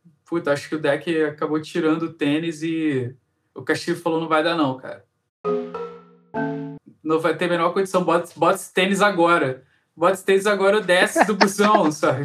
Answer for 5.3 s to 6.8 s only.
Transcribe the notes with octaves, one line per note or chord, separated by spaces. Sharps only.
F3 B3 G#4
A#4
D#3 A#3 C#4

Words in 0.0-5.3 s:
puta, acho que o deck acabou tirando o tênis e o Castilho falou: não vai dar, não, cara.